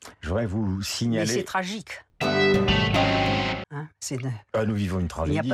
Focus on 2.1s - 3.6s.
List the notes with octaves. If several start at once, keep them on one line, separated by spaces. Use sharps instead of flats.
G1 D3 G3 B3 E5
F#2 B2 G3
G#1 A3 F7 F#7
F#3 C4 C#4 F4 D#5 G5
G#2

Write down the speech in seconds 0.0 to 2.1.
Je voudrais vous signaler. Mais c'est tragique.